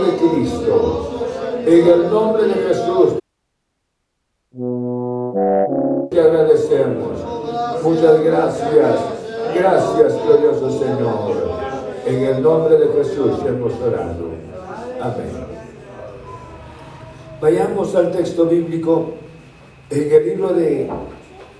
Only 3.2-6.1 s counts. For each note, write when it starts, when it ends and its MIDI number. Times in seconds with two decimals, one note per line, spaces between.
4.55 5.29 47
5.34 5.63 55
5.34 5.63 62
5.34 5.63 71
5.34 5.63 74
5.34 5.63 76
5.34 5.63 78
5.67 6.00 49
5.67 6.00 53
5.67 6.00 60
5.67 6.00 61
5.67 6.00 63
5.67 6.00 65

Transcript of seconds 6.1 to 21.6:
te agradecemos. Muchas gracias, gracias glorioso Señor. En el nombre de Jesús hemos orado. Amén. Vayamos al texto bíblico en el libro de